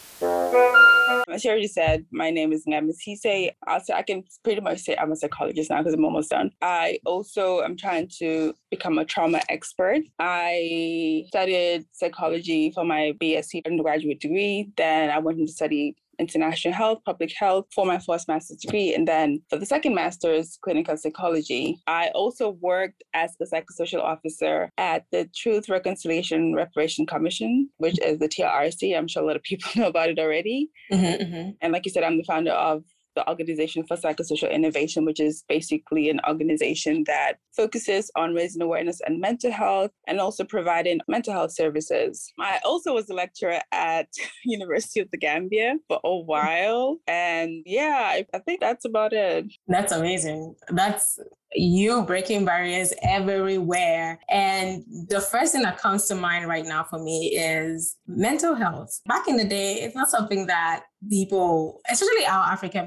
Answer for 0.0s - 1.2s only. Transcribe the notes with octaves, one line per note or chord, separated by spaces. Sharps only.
F2
B3
F6
B3